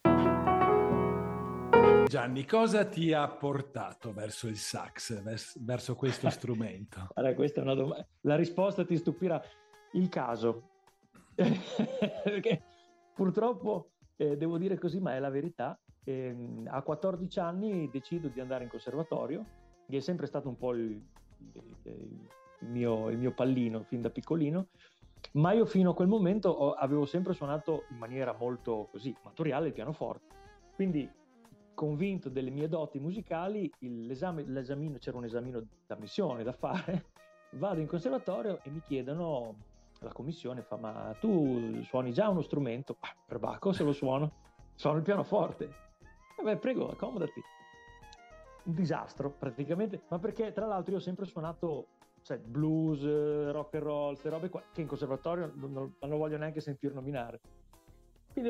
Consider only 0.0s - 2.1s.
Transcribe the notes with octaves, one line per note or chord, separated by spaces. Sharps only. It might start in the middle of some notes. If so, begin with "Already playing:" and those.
E2 B2 F#3 E4
E4
F#4
F#4
G#4
E2 B2 F#3
E2 B2 G#3 B3 A#4
G#4